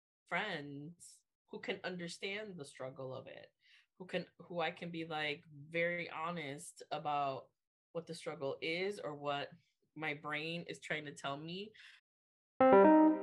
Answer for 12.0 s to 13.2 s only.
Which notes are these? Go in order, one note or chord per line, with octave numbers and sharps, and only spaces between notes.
C4
G3
D#4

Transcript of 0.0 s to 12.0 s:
friends who can understand the struggle of it, who can, who I can be like very honest about what the struggle is or what my brain is trying to tell me